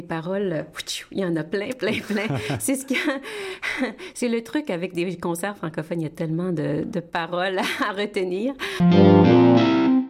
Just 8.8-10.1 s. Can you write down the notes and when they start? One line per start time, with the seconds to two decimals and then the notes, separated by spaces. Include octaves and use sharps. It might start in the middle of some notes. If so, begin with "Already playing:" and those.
Already playing: F3
8.91 G2 F4
9.24 A#2 C4
9.57 E4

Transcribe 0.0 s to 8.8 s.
paroles, euh, il y en a plein, plein, plein. c'est ce que, c'est le truc avec des concerts francophones, il y a tellement de, de paroles à retenir.